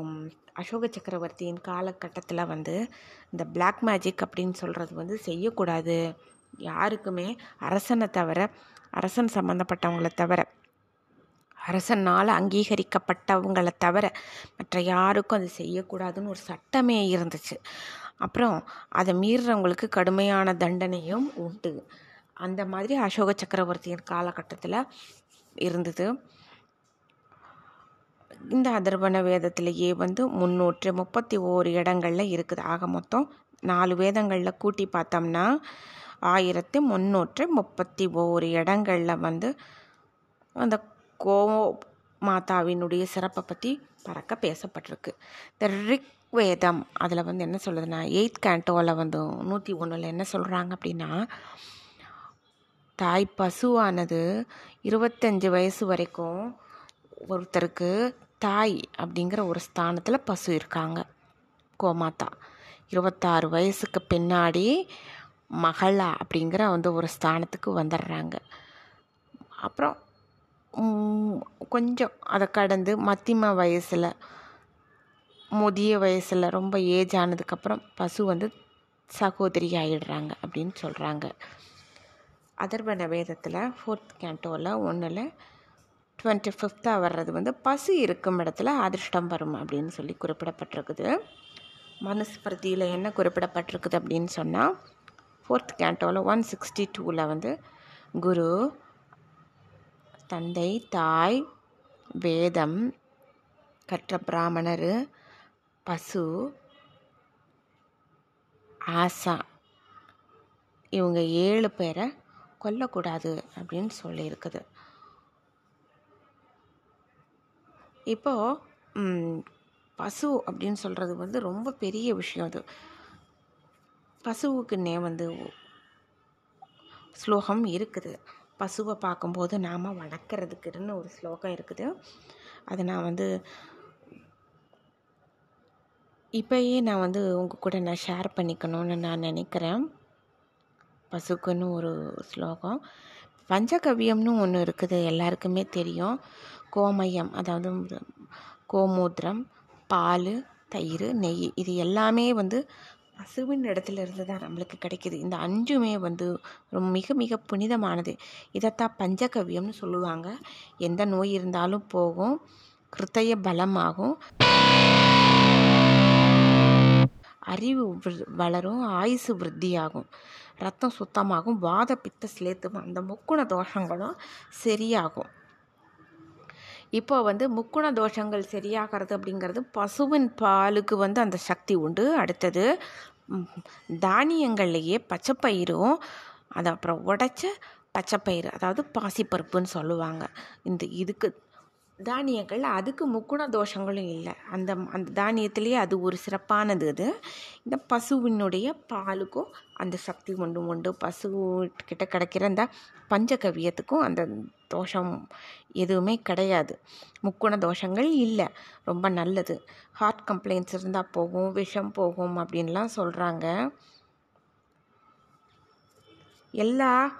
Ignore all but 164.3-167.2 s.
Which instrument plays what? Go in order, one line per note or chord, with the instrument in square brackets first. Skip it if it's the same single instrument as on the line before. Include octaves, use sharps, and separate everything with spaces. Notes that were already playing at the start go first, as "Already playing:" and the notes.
[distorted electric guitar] C2 B4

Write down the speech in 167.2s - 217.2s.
அறிவு வளரும். ஆயுசு விருத்தியாகும். ரத்தம் சுத்தமாகும். வாத பித்த சிலேத்தும் அந்த முக்குண தோஷங்களும் சரியாகும். இப்போ வந்து முக்குண தோஷங்கள் சரியாகிறது அப்படிங்கிறது பசுவின் பாலுக்கு வந்து அந்த சக்தி உண்டு. அடுத்தது தானியங்கள்லேயே பச்சைப்பயிரும் அது அப்புறம் உடைச்ச பச்சைப்பயிறு அதாவது பாசிப்பருப்புன்னு சொல்லுவாங்க. இந்த இதுக்கு தானியங்கள் அதுக்கு முக்குண தோஷங்களும் இல்லை. அந்த அந்த தானியத்திலேயே அது ஒரு சிறப்பானது அது. இந்த பசுவினுடைய பாலுக்கும் அந்த சக்தி உண்டு உண்டு பசு கிட்ட கிடைக்கிற அந்த பஞ்சகவியத்துக்கும் அந்த தோஷம் எதுவுமே கிடையாது. முக்குண தோஷங்கள் இல்லை. ரொம்ப நல்லது. ஹார்ட் கம்ப்ளைண்ட்ஸ் இருந்தால் போகும் விஷம் போகும் அப்படின்லாம் சொல்கிறாங்க எல்லா